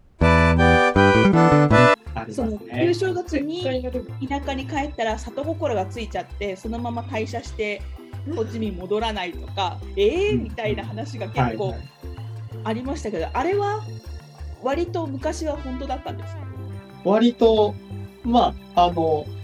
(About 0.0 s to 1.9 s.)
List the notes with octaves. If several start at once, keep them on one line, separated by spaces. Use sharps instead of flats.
E2 E4 B4 D5 A5
B3 G4 D5 G5
G2 G4 B4 G5
A2
G3
E3 B3 D4 A4
D3
A2 D4 B4 E5 A5
B2